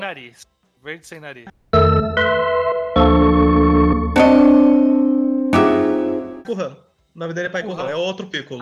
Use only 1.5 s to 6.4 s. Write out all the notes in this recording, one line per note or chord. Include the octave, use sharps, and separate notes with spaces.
F2 D#3 A3 A4 E6
B4 E5 C6
D2 F3 A#3 D4 A4 C#6
C4 D4 F#4 C#5 D#5
F#3 D#4 F4 G4 G#4 E5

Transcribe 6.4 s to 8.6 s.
Gohan. O nome dele é Pai Gohan. Gohan, é outro Piccolo.